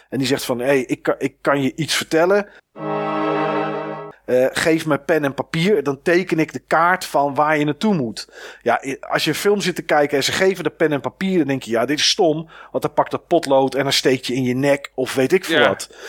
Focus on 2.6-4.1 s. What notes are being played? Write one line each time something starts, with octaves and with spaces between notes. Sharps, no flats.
D#3 G#3 G#4 C#5 E5 G5